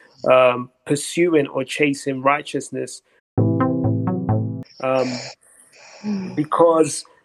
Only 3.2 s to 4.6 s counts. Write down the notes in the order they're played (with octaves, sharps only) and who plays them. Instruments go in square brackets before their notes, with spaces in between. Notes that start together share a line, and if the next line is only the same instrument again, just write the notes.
[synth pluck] A2 [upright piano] C3 E3
[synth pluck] C4
A2
F#3
A2